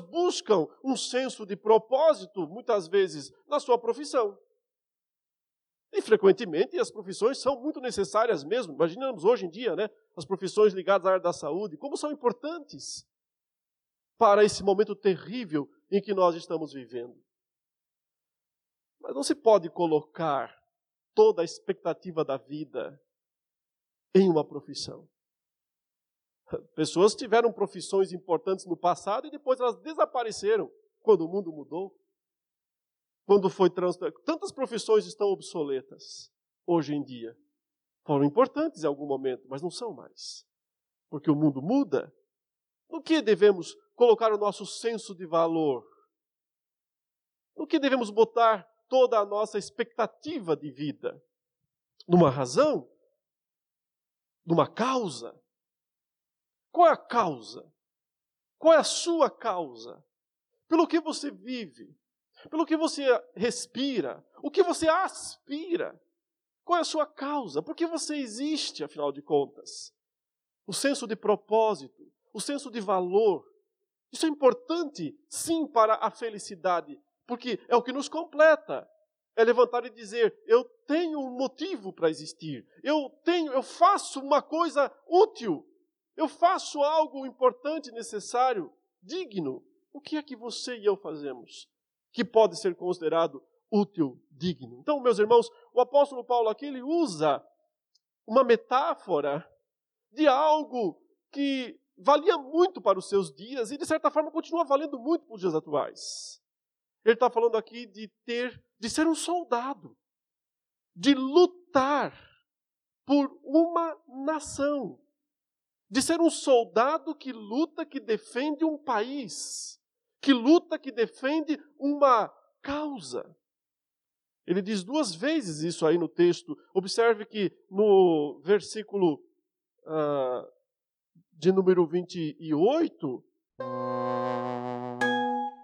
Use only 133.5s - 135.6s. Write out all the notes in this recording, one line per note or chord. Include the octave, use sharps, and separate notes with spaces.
B2 C5
B3 G#5